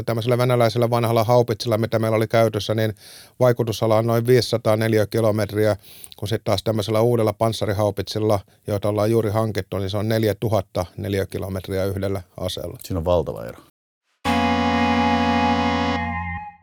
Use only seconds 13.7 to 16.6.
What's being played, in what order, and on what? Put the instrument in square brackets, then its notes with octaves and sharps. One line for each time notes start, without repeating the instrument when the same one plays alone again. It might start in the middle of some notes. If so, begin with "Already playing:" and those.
[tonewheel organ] F2 A#5 C6 [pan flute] A#3 [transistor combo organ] B3 C#4 [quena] G#5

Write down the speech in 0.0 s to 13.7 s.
tämmöisellä venäläisellä vanhalla haupitsilla, mitä meillä oli käytössä, niin vaikutusala on noin 504 kilometriä, kun sitten taas tämmöisellä uudella panssarihaupitsilla, joita ollaan juuri hankittu, niin se on 4000 kilometriä yhdellä aseella. Siinä on valtava ero.